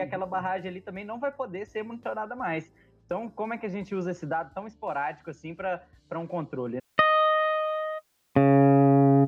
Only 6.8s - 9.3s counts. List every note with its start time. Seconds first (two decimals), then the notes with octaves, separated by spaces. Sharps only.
6.99 D#5
8.36 C#3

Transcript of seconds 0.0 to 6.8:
aquela barragem ali também não vai poder ser monitorada mais. Então, como é que a gente usa esse dado tão esporádico assim para um controle,